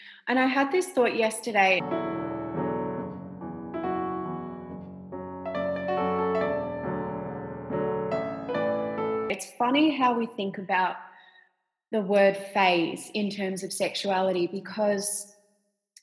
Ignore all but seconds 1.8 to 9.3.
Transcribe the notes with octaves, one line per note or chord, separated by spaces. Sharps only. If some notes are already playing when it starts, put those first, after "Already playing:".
Already playing: E1 E2 D3 F#3 F#4 A4
E4
E1
E2 D3 F#3
F#1
E2 E3
E4
F#1 F#4
E2 E3
F#1
F#2 F#3
E5
F#1 D5
D5
F#4
F#2 F#3 A4
A4
E5
E1 D5
D2 D3 F#3
E1
D2 D3 F#3
A1 E5
B4
A2 E3 D5
A1 A4